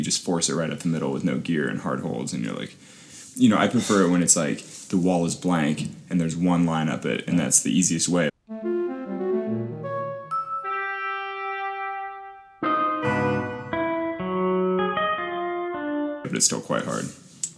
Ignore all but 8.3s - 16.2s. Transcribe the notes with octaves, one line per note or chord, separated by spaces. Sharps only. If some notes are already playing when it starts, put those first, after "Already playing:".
A3
F4
C4
G3
F#4
A3
A#2
D#3
C#5
E6
G4
D#4 C5 D#5
C#2 G#2 B2 D4 D#4 B4
E4
F#3
G#4
D#5
F4
D4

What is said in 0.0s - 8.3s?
just force it right up the middle with no gear and hard holds, and you're like, you know, I prefer it when it's like the wall is blank and there's one line up it, and that's the easiest way,